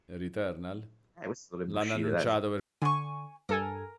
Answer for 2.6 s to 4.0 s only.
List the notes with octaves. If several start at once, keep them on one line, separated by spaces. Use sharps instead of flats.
D3 G#5 C#6
G2 A4 A#4 G#5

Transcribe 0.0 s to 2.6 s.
Returnal? Eh, questo L'hanno uscire, annunciato dai.